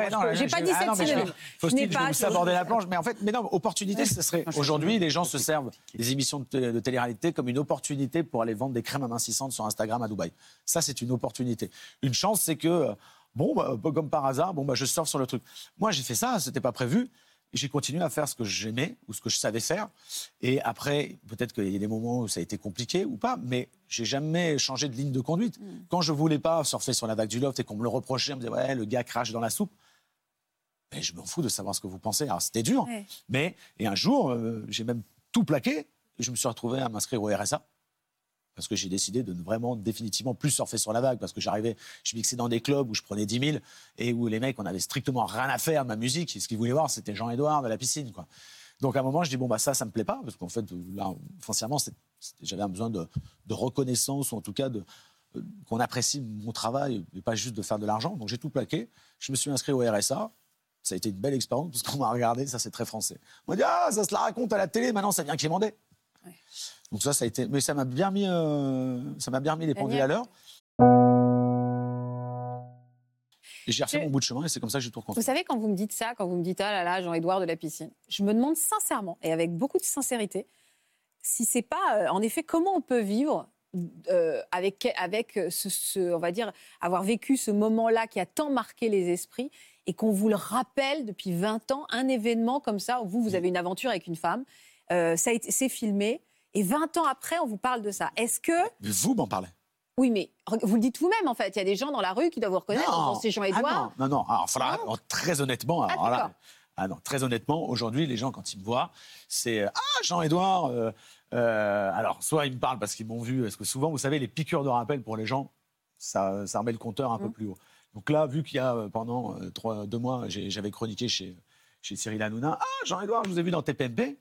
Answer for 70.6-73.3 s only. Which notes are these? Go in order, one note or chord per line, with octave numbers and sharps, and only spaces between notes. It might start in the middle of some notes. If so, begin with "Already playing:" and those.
B2 B3 F#5